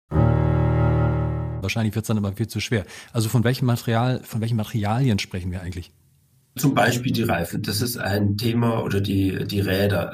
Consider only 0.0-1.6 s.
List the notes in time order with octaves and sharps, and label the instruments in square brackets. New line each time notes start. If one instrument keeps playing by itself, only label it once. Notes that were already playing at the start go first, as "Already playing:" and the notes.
[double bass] D#2 A#2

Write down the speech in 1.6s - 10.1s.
Wahrscheinlich wird es dann aber viel zu schwer. Also von welchem Material, von welchen Materialien sprechen wir eigentlich? Zum Beispiel die Reifen. Das ist ein Thema oder die, die Räder.